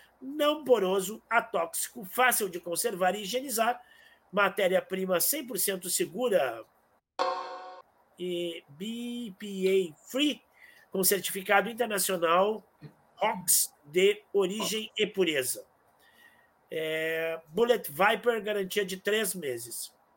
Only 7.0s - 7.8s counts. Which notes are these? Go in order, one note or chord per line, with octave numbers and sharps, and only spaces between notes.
F#3 C5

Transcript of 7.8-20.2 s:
e BPA free, com certificado internacional ROX de origem e pureza. É, Bullet Viper, garantia de três meses.